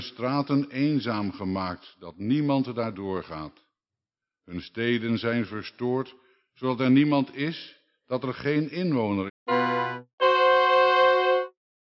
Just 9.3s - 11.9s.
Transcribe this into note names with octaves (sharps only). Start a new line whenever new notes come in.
B2 B3 F4 B4
F#4 C5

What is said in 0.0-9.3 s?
straten eenzaam gemaakt, dat niemand daar doorgaat. Hun steden zijn verstoord, zodat er niemand is, dat er geen inwoner